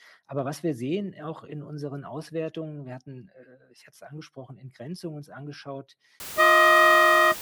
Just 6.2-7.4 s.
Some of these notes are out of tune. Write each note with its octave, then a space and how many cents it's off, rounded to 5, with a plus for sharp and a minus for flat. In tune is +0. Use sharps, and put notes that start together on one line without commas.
F4 +0 D#5 +20 D#6 -45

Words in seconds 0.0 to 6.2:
Aber was wir sehen, auch in unseren Auswertungen, wir hatten, ich hatte es angesprochen, Entgrenzung uns angeschaut,